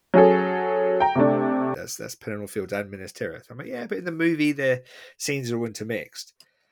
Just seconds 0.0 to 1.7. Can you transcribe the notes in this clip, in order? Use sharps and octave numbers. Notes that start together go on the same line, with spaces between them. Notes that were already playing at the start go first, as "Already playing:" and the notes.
F#3 C#4 G#4 A4
G5 A#5
C3 A3 D4